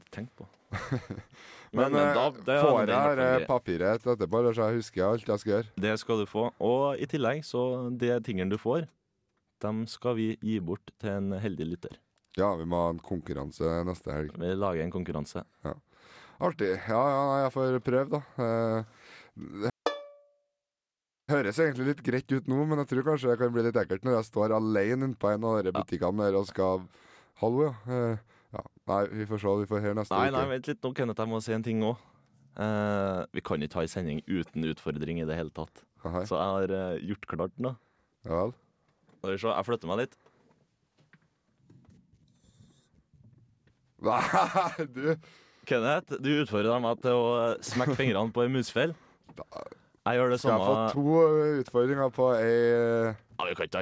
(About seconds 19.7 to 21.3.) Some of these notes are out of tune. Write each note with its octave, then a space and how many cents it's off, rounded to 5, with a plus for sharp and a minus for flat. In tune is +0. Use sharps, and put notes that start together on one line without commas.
D5 -30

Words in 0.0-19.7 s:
jeg tenkt på. Men, men men da- det får jeg eh, papiret etterpå, så jeg husker alt jeg skal gjøre. Det skal du få. Og i tillegg, så de tingene du får, dem skal vi gi bort til en heldig lytter. Ja, vi må ha en konkurranse neste helg. Vi lager en konkurranse. Artig. Ja, ja, jeg får prøve, da. Eh, Det